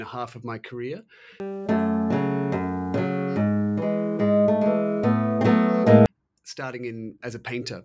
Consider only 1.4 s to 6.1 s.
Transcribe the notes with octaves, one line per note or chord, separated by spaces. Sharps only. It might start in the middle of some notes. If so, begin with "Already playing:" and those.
Already playing: G3
F#2 A3
C#3 F#3
F#2
C#3 F#3
G#2
E3 G#3
G#2 G#3
A3
E3 G#3
A2 A3 B3
C4
F#3 A3 B3
A2 G#3 A#3